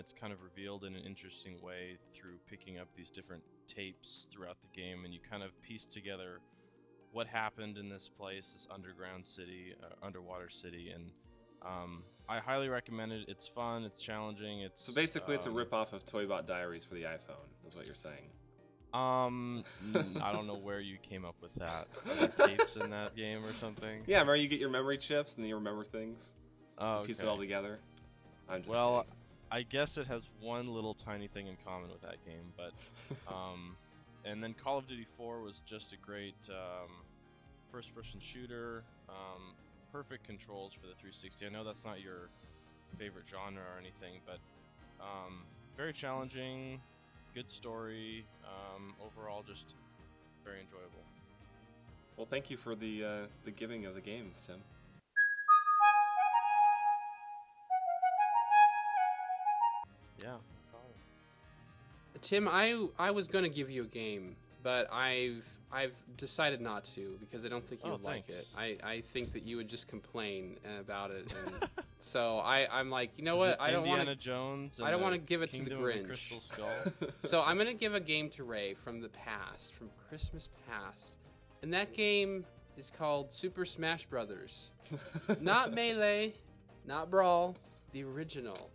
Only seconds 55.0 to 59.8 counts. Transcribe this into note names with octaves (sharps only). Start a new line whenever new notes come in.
G#6
D#6
G#5
F#5
G#5
A#5
G#5
F#5
F5
F#5
G#5
A#5
G#5
G#5
F#5
F#5
G#5
A#5